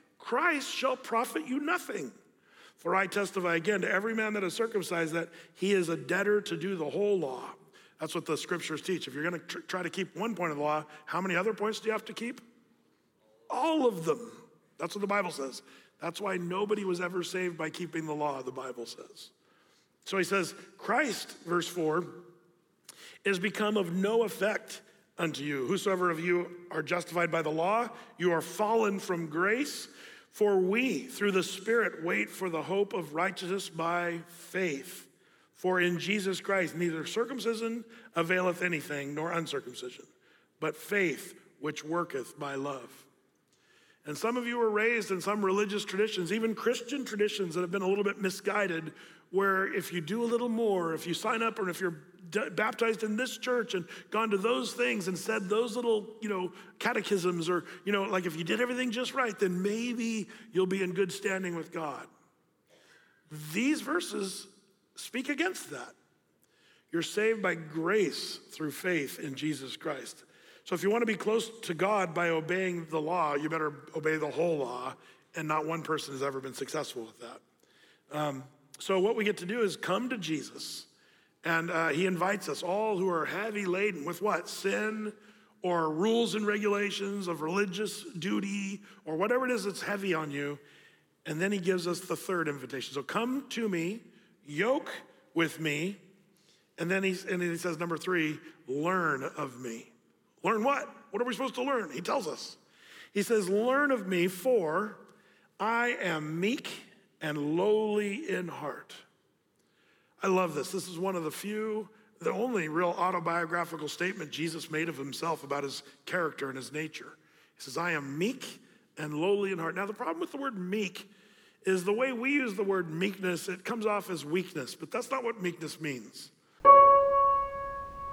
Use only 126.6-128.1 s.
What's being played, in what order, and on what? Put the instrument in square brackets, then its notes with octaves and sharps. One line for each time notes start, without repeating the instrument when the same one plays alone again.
[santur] C#5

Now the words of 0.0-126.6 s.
Christ shall profit you nothing. For I testify again to every man that is circumcised that he is a debtor to do the whole law. That's what the scriptures teach. If you're going to tr- try to keep one point of the law, how many other points do you have to keep? All of them. That's what the Bible says. That's why nobody was ever saved by keeping the law, the Bible says. So he says, Christ, verse 4, is become of no effect unto you. Whosoever of you are justified by the law, you are fallen from grace. For we, through the Spirit, wait for the hope of righteousness by faith. For in Jesus Christ neither circumcision availeth anything, nor uncircumcision, but faith which worketh by love. And some of you were raised in some religious traditions, even Christian traditions that have been a little bit misguided, where if you do a little more, if you sign up, or if you're baptized in this church and gone to those things and said those little, you know, catechisms, or, you know, like if you did everything just right, then maybe you'll be in good standing with God. These verses speak against that. You're saved by grace through faith in Jesus Christ. So if you want to be close to God by obeying the law, you better obey the whole law, and not one person has ever been successful with that. Um, so what we get to do is come to Jesus, and uh, he invites us all who are heavy laden with what? Sin or rules and regulations of religious duty or whatever it is that's heavy on you. And then he gives us the third invitation. So come to me yoke with me. And then, he and then he says, number three, learn of me. Learn what? What are we supposed to learn? He tells us. He says, Learn of me, for I am meek and lowly in heart. I love this. This is one of the few, the only real autobiographical statement Jesus made of himself about his character and his nature. He says, I am meek and lowly in heart. Now, the problem with the word meek is the way we use the word meekness, it comes off as weakness, but that's not what meekness means.